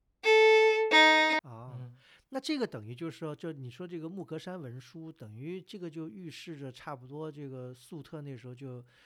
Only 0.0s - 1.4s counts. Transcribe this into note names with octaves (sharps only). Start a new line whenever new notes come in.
A4
D#4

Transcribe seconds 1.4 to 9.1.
啊，嗯，那这个等于就是说，就你说这个木格山文书，等于这个就预示着差不多这个粟特那时候就